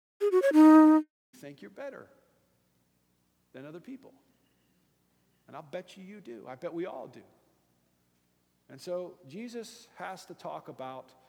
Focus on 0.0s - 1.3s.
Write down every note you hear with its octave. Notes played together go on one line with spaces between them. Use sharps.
G#4
F#4
C#5
D#4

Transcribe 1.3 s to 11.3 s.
think you're better than other people? And I'll bet you you do. I bet we all do. And so Jesus has to talk about,